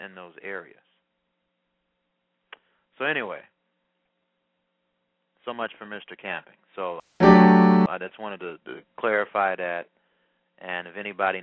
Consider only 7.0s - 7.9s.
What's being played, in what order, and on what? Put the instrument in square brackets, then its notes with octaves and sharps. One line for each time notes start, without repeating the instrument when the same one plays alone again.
[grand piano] F#3 A3 D4 G4